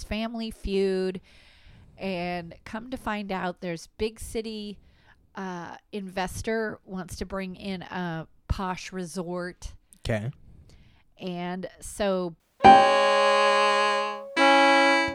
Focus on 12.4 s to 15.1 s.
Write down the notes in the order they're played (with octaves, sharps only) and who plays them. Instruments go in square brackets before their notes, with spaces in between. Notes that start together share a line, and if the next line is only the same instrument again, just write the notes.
[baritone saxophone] G#3 [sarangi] C#5 [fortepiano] G5
[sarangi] C#4 [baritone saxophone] E4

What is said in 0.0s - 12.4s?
family feud. And come to find out there's big city uh, investor wants to bring in a posh resort. okay. And so,